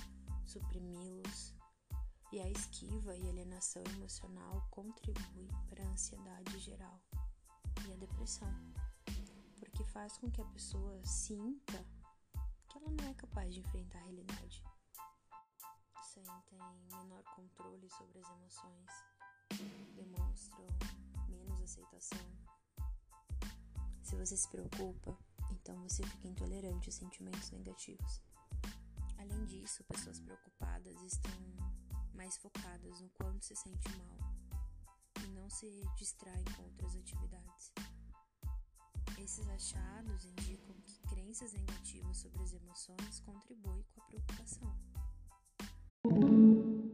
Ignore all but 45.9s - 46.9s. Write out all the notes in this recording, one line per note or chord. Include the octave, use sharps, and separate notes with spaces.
A#3
E3
G#3
C#4
A3